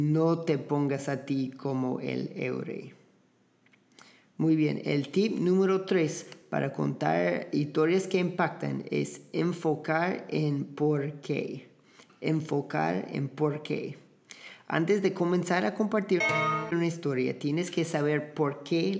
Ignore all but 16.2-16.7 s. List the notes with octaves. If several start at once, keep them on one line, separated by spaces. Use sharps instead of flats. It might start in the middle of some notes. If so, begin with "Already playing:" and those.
Already playing: A3 D#4 D#5
D#3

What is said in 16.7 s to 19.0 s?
una historia, tienes que saber por qué